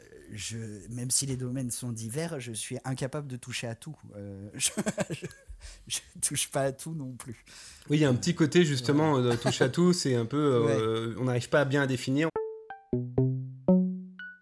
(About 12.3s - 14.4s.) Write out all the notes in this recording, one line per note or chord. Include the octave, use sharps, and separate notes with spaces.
A4
G5
B2
C3
F#3
F#6